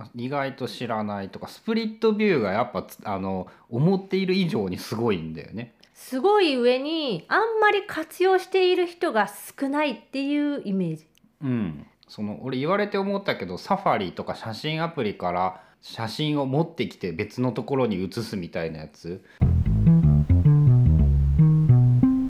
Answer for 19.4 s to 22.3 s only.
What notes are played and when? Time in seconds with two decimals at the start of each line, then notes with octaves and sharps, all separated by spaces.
19.42 E1
19.66 G#1
19.86 E3
20.03 D2
20.30 F2
20.45 D3
20.67 B2
20.86 D#2
20.99 C#2
21.39 D#3
21.69 B2
22.03 C4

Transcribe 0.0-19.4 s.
意外と知らないとかスプリットビューがやっぱつあの思っている以上にすごいんだよね。すごい上にあんまり活用している人が少ないっていうイメージ。うん、その俺言われて思ったけどサファリとか写真アプリから写真を持ってきて別のところに写すみたいなやつ